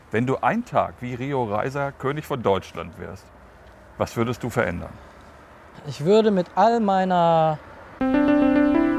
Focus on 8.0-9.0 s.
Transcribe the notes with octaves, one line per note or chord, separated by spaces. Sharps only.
C4
D4
D4
C4
D4
E4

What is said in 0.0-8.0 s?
Wenn du einen Tag wie Rio Reiser König von Deutschland wärst, was würdest du verändern? Ich würde mit all meiner